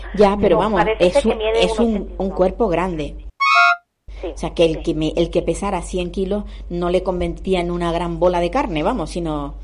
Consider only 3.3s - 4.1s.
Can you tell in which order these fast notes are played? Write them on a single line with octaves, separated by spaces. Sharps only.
C#6 D#6 E6 F5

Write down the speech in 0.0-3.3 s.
Ya, pero vamos, es, un, es un, cuerpo grande.